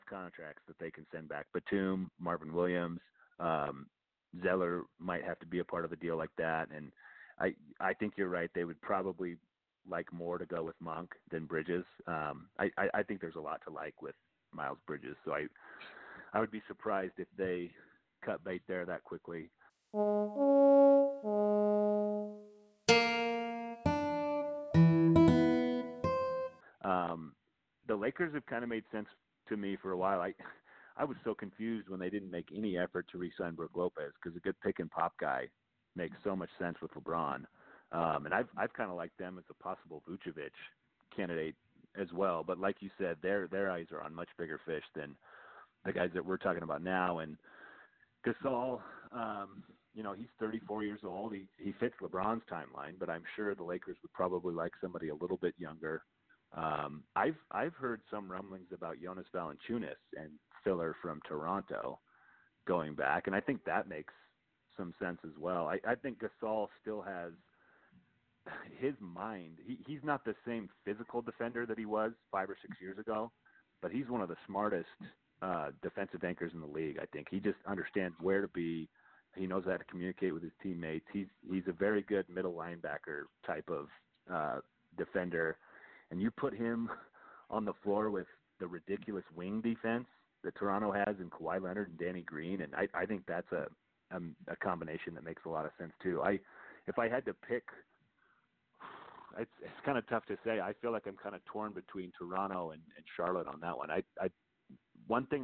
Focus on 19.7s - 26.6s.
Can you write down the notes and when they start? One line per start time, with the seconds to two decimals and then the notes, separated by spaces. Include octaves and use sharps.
19.95 G#3
20.37 C#4
21.25 G#3
22.89 A#3
23.86 D4
24.74 E3
25.16 E4
25.28 B3
26.04 C5